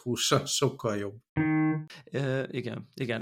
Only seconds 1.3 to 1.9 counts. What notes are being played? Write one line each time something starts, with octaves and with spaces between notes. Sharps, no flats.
D#3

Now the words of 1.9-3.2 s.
E, igen, igen.